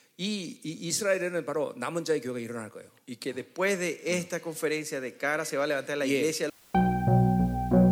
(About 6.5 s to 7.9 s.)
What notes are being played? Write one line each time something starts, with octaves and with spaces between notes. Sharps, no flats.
B1 G5
B2 F#3
B1
B2 F#3